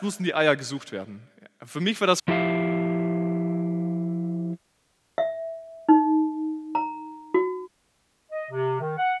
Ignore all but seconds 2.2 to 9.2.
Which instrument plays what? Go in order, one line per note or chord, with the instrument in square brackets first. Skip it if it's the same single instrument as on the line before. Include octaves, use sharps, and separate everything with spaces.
[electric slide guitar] F3 E4 G4 E5 F5
[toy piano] E5
D#4
A#5
F#4
[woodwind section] D#5
C3
D#3
F#5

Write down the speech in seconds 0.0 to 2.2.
mussten die Eier gesucht werden. Für mich war das